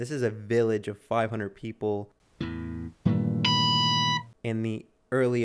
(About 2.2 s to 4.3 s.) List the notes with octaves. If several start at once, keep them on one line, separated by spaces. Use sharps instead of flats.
E2 A2 E3
G2 A#2 D#3 E3 A3
B5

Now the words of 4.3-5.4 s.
in the early